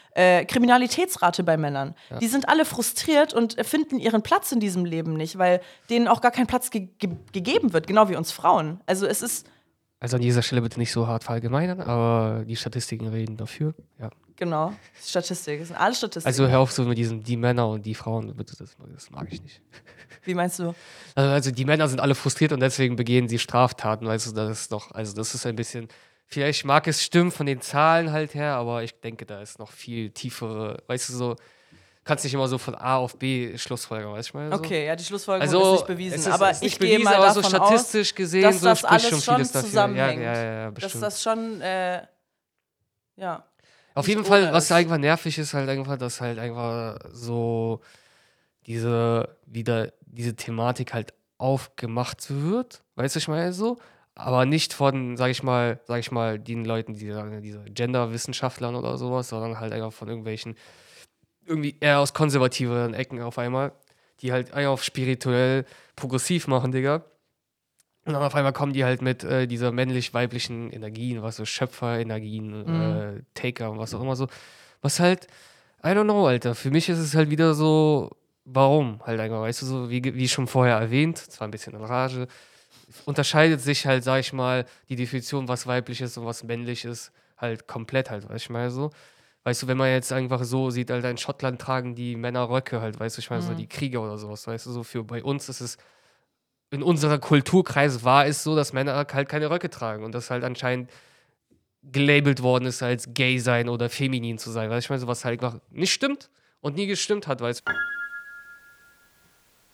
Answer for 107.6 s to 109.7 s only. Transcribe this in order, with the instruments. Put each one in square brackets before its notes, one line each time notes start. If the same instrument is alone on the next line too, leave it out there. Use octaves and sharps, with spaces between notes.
[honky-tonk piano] F6 G#6